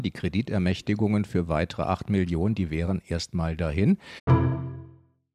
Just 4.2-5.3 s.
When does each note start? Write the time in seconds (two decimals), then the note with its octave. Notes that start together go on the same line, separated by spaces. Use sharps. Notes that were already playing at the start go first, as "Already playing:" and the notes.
4.27 F2 C3 E4